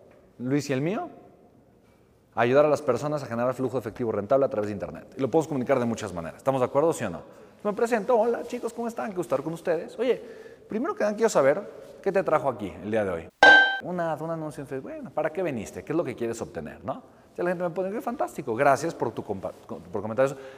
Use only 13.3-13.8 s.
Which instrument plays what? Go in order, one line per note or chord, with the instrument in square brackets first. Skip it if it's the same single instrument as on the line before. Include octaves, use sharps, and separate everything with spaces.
[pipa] G5